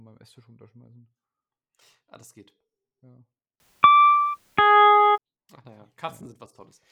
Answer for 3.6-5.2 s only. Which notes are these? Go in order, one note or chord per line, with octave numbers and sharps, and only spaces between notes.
D6
G#4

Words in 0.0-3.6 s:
meinem Esstisch runterschmeißen. Ah, das geht. Ja.